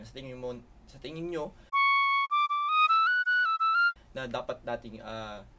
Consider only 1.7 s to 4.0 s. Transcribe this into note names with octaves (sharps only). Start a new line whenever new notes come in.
C#6
D6
D6
D#6
E6
F#6
F#6
E6
E6
F6